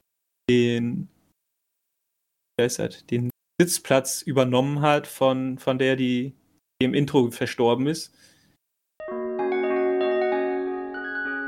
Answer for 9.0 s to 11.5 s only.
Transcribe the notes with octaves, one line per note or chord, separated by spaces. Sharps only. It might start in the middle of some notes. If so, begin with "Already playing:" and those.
Already playing: D#5
A#3 F#4
A#3 C#4 F#4 G#5
F#5
D#5
C#4 F#4
F#5
A#3 F#4 D#5
D#5
F#5
C#4 F#4 G#5
C#4 G#4
C#4 G#4 F#6
G#6
F#6
C#4 G#4